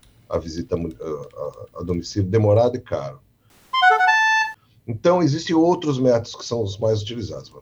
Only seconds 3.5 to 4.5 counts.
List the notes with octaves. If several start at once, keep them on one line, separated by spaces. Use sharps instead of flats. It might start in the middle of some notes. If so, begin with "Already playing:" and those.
C6
F#5
A4
F#5
A5